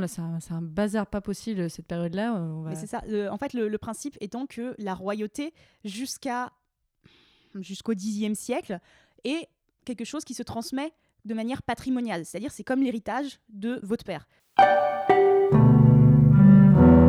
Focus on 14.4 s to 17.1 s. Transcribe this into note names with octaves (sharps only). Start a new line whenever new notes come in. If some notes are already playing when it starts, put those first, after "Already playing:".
D5 F#5 G5
G4 F#5
D2 B2 A3
G3
E2 F#3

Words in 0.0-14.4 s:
Là, c'est un, un bazar pas possible cette période-là. va- Mais c'est ça. En fait, le, le principe étant que la royauté, jusqu'à jusqu'au Xe siècle, est quelque chose qui se transmet de manière patrimoniale. C'est-à-dire, c'est comme l'héritage de votre père.